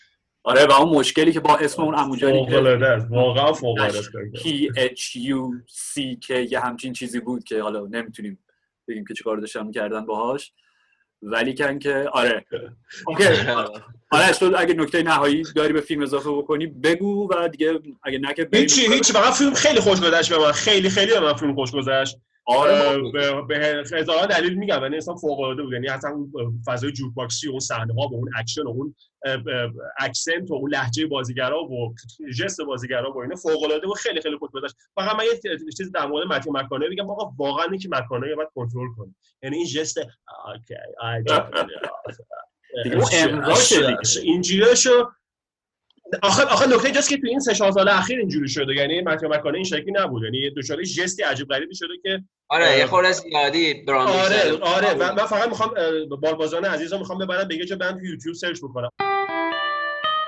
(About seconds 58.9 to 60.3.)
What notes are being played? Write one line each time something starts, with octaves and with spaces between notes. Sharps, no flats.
G4
E4
D5
D#5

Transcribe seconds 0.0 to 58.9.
آره و اون مشکلی که با اسم اون العاده است. واقعا فوق العاده است P H U C که یه همچین چیزی بود که حالا نمی‌تونیم بگیم که چیکار داشتن می‌کردن باهاش. ولی کن که آره. اوکی. آره تو اگه نکته نهایی داری به فیلم اضافه بکنی بگو و دیگه اگه نه که هیچی هیچ فقط فیلم خیلی خوش گذشت به من. خیلی خیلی به من فیلم خوش گذشت آره، به هزاران دلیل میگم یعنی اصلا فوق العاده بود یعنی اصلا اون فضای jukebox ی و اون صحنه ها و اون اکشن و اون accent و اون لهجه بازیگرا و ژست بازیگرا و اینا فوق العاده و خیلی خیلی خوش گذشت فقط من یه چیز در مورد متیو مکانه بگم آقا واقعا اینکه مکانه باید کنترل کنه یعنی این ژست okay دیگه اون. اینجوریشو آخه آخه نکته اینجاست که تو این سه چهار سال اخیر اینجوری شده. یعنی متیو مکانه این شکلی نبود. یعنی دچار ژستی عجیب غریبی شده که آره یه خورده زیادی براندوی آره. آره. من فقط می‌خوام بالبازان عزیزم می‌خوام ببرم جا برم تو یوتیوب سرچ بکنم.